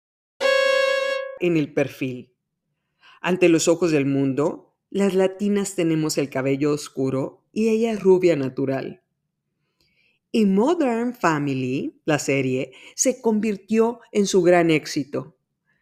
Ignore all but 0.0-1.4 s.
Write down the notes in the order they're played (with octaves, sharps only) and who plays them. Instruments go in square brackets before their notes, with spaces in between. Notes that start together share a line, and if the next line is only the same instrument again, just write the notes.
[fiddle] C5 C#5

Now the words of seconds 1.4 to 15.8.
en el perfil. Ante los ojos del mundo, las latinas tenemos el cabello oscuro y ella rubia natural. Y Modern Family, la serie, se convirtió en su gran éxito.